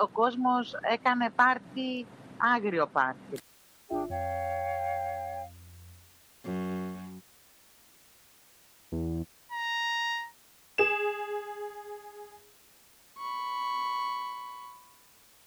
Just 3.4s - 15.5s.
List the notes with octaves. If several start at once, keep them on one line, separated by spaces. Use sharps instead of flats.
G#1 D4 F4 G#4 E5 G5
F2 C#5 F5 G5
F#2
E2
A#5
G#4 E7
B5 C#6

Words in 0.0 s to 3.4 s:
Ο κόσμος έκανε πάρτι, άγριο πάρτι.